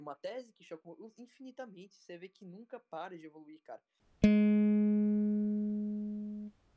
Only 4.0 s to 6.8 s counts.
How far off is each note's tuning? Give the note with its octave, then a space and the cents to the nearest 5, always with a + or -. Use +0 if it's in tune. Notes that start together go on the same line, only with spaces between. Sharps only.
G#3 +15